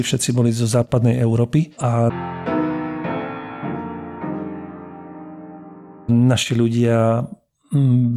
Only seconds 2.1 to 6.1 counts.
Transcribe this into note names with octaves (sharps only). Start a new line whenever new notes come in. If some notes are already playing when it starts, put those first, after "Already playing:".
Already playing: F2 C3 F3
D#2 D#3 F#3 B3 E4
A#1 A2 E3 A3 C4
F2 D3 F#3 A#3
F2 D3 G3 C4 D#4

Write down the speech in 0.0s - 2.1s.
všetci boli zo západnej Európy a